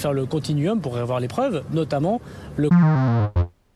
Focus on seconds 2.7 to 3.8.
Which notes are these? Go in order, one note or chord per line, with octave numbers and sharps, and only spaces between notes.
F3
D#3
C3
A#2
G#2
F2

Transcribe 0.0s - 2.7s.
faire le continuum pour avoir les preuves, notamment le